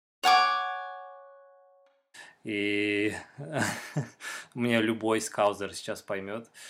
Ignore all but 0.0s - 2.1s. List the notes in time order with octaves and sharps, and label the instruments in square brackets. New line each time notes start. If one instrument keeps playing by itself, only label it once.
[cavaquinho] C#5 F#5 G#5 D6